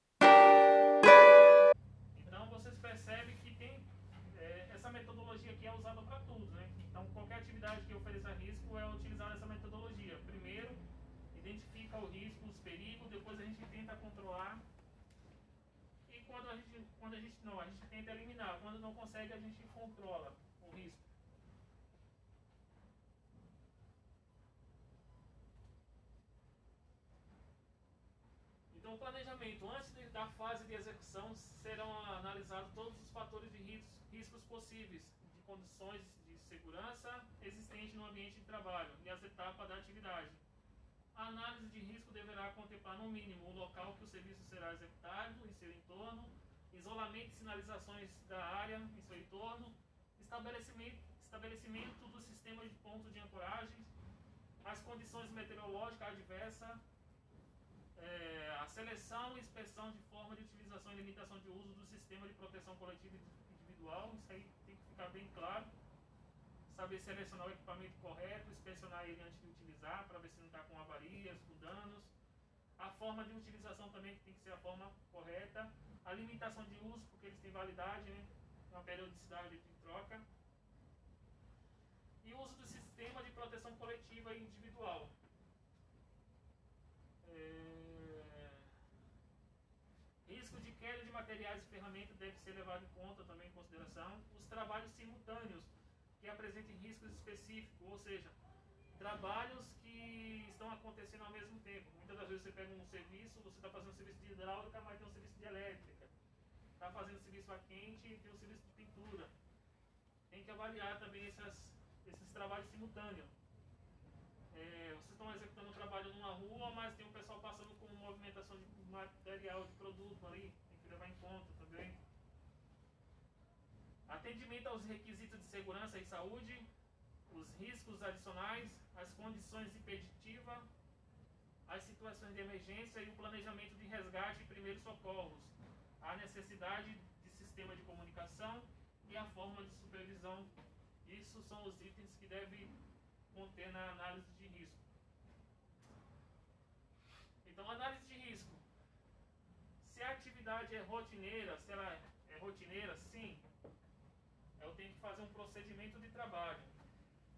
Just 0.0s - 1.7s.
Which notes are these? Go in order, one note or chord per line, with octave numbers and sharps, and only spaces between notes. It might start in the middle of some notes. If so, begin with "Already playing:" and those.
D4 G4 A#4
G#4 B4 D5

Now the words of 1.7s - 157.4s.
Então vocês percebem que tem é, essa metodologia aqui é usada para tudo, né? Então qualquer atividade que ofereça risco é utilizar essa metodologia. Primeiro identifica o risco, os perigos, depois a gente tenta controlar. E quando a gente, quando a gente não, a gente tenta eliminar. Quando não consegue, a gente controla o risco. O planejamento, antes de- da fase de execução, serão analisados todos os fatores de ris- riscos possíveis, de condições de segurança existentes no ambiente de trabalho e as etapas da atividade. A análise de risco deverá contemplar, no mínimo, o local que o serviço será executado em seu entorno, isolamento e sinalizações da área em seu entorno, estabelecimento, estabelecimento do sistema de pontos de ancoragem, as condições meteorológicas adversas, É, a seleção e inspeção de forma de utilização e limitação de uso do sistema de proteção coletiva e individual, isso aí tem que ficar bem claro. Saber selecionar o equipamento correto, inspecionar ele antes de utilizar, para ver se não está com avarias, com danos. A forma de utilização também que tem que ser a forma correta. A limitação de uso, porque eles têm validade, né? uma periodicidade de troca. E o uso do sistema de proteção coletiva e individual. É... Risco de queda de materiais e ferramentas deve ser levado em conta também em consideração. Os trabalhos simultâneos que apresentem riscos específicos, ou seja, trabalhos que estão acontecendo ao mesmo tempo. Muitas das vezes você pega um serviço, você está fazendo um serviço de hidráulica, mas tem um serviço de elétrica. Está fazendo serviço a quente e tem um serviço de pintura. Tem que avaliar também essas, esses trabalhos simultâneos. É, vocês estão executando um trabalho numa rua, mas tem um pessoal passando com movimentação de material, de produto ali, tem que levar em conta também. Atendimento aos requisitos de segurança e saúde, os riscos adicionais, as condições impeditivas, as situações de emergência e o planejamento de resgate e primeiros socorros, a necessidade de sistema de comunicação e a forma de supervisão. Isso são os itens que devem conter na análise de risco. Então, análise de risco. Se a atividade é rotineira, se ela é rotineira, sim, eu tenho que fazer um procedimento de trabalho.